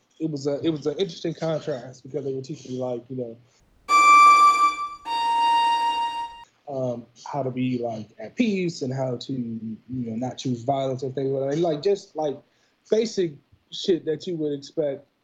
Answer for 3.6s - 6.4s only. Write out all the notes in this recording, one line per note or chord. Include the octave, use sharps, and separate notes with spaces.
D6
A#5